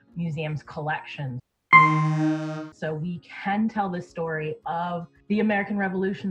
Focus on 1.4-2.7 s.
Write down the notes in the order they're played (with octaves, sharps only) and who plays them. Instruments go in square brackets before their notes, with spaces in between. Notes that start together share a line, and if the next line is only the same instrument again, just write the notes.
[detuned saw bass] D#3 [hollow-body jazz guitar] C6